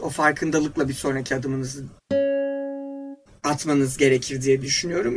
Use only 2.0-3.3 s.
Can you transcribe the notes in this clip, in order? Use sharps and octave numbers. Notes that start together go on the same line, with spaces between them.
C#4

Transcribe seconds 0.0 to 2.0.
O farkındalıkla bir sonraki adımınızı